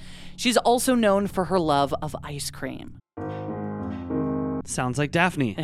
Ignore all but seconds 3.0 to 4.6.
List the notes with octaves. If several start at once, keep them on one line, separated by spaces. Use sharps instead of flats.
G#1
G#2 G#3
F2
C3 D#3 G#3